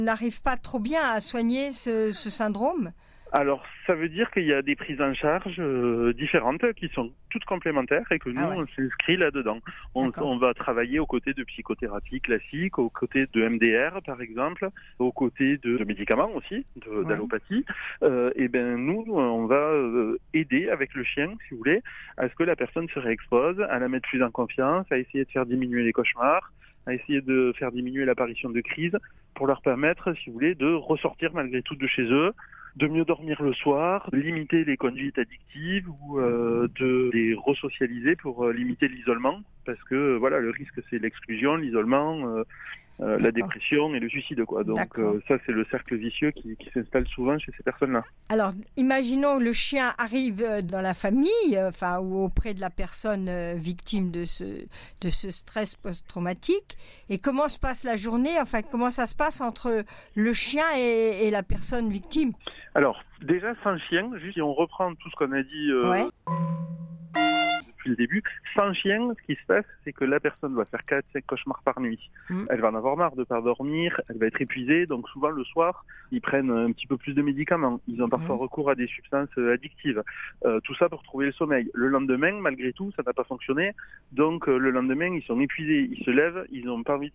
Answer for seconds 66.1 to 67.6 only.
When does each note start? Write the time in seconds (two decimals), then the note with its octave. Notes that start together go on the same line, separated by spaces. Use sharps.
66.27 E3 F3
67.15 D#4 F5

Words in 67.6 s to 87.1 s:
depuis le début, sans chien, ce qui se passe, c'est que la personne va faire 4-5 cauchemars par nuit. Mm. Elle va en avoir marre de pas dormir, elle va être épuisée, donc souvent le soir, ils prennent un petit peu plus de médicaments. Ils ont parfois Mm. recours à des substances euh, addictives. Euh, tout ça pour trouver le sommeil. Le lendemain, malgré tout, ça n'a pas fonctionné. Donc euh, le lendemain, ils sont épuisés, ils se lèvent, ils n'ont pas envie de